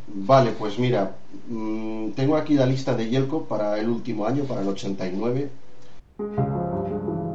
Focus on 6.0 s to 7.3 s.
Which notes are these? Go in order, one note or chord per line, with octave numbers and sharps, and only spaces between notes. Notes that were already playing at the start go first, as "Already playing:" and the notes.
G#3
C#2
F3
G2
G#3
E3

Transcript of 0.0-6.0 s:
Vale, pues mira, mm, tengo aquí la lista de Yelko para el último año, para el 89.